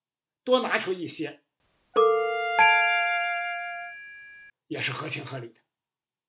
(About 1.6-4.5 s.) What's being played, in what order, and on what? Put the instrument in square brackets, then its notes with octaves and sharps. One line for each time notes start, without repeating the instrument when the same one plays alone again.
[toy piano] A4 A#4 D6 [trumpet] F5
[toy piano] A5 [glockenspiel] G#6 D7 F7